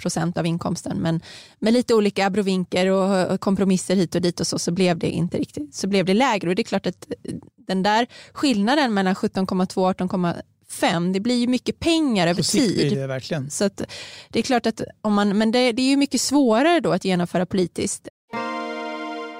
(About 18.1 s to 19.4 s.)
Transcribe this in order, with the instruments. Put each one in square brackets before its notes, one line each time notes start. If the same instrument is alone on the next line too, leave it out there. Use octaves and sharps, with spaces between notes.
[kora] A#3 C5 [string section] D#4 A#4 [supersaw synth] F5 C6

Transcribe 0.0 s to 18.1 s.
procent av inkomsten. Men med lite olika abrovinker och kompromisser hit och dit och så, så blev det inte riktigt, så blev det lägre. Och det är klart att den där skillnaden mellan 17,2 och 18,5 det blir ju mycket pengar över tid. Det. Så det är klart att om man, men det, det, är ju mycket svårare då att genomföra politiskt.